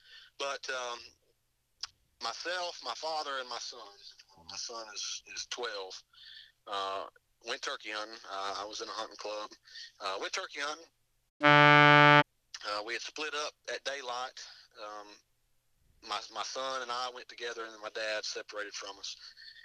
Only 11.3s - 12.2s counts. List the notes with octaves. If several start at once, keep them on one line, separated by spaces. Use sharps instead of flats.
D3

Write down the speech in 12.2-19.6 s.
Uh, we had split up at daylight. Um, my my son and I went together, and my dad separated from us.